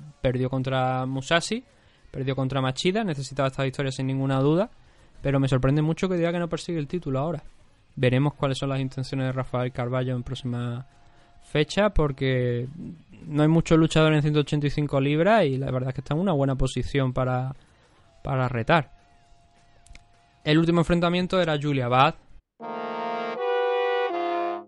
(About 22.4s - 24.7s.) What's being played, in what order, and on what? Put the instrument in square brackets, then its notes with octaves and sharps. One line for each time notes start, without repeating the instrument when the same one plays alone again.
[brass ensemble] D#3 F3 A3 A#3
F#4 G4 B4
G#2 F4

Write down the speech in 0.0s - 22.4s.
perdió contra Musashi, perdió contra Machida, necesitaba esta victoria sin ninguna duda, pero me sorprende mucho que diga que no persigue el título ahora. Veremos cuáles son las intenciones de Rafael Carballo en próxima fecha porque no hay mucho luchador en 185 libras y la verdad es que está en una buena posición para, para retar. El último enfrentamiento era Julia Bad